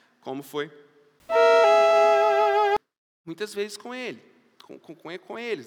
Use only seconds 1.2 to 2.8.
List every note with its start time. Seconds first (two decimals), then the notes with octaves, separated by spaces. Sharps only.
1.33 A#4 E5
1.63 G#4
1.94 G#4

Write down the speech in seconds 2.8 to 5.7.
muitas vezes com ele, com, com, com eles.